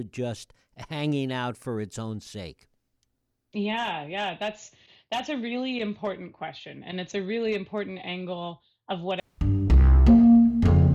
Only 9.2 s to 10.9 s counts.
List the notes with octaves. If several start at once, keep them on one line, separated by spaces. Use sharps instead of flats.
G2
C2 F4
A#3
F2 C#3